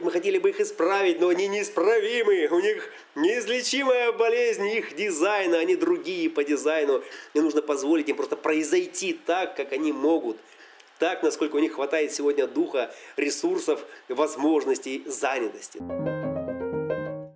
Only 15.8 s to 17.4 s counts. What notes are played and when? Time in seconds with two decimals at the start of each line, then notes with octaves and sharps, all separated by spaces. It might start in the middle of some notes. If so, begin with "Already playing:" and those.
Already playing: F2
15.89 C#5
15.99 D#3
16.06 C5
16.23 F2 C#5
16.36 D#5
16.48 F2 C5
16.61 A#4
16.72 D#3 A#4
16.90 C5
16.98 D#3
17.06 C#5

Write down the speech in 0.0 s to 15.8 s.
мы хотели бы их исправить, но они неисправимы, у них неизлечимая болезнь их дизайна, они другие по дизайну, и нужно позволить им просто произойти так, как они могут, так, насколько у них хватает сегодня духа, ресурсов, возможностей, занятости.